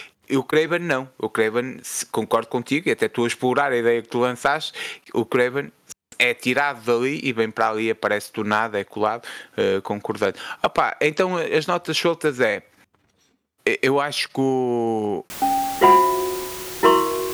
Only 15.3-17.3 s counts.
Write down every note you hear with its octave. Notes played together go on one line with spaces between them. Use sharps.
C#4
F4 F#4 C5 E5 F#5 B5
E4 F#4 A#4 E5 C6 C#6